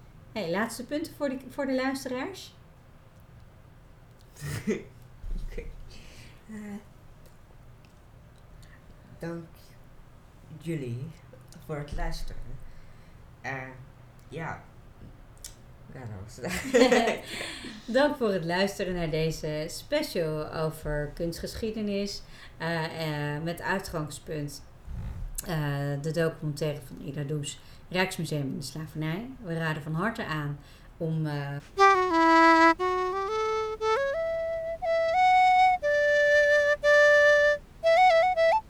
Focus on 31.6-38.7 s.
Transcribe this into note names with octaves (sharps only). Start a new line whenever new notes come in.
G4
F#4
E4
F#4
G4
A4
A4
C#5
E5
F#5
E5
F#5
D5
D5
E5
F#5
E5
F#5
E5
A5